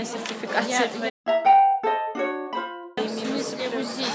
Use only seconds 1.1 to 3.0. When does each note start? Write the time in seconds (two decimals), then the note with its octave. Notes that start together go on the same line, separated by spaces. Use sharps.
1.26 E4 E5 A#5
1.45 B4 F#5 G5 A#5
1.83 A4 C5 D#5
2.15 D4 F#4 C#5
2.53 F4 C5 B5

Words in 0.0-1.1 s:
сертификации Я, твои